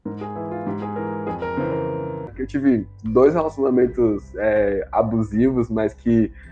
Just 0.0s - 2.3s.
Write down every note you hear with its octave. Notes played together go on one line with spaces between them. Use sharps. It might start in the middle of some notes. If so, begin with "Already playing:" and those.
G#2 A#4
G#4
E3 E4
F4
G#2 G4
G#4
E3 A#4
F2 G#4
A#4
C#3 E3 C5
A#4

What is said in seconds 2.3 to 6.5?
Porque eu tive dois relacionamentos é, abusivos, mas que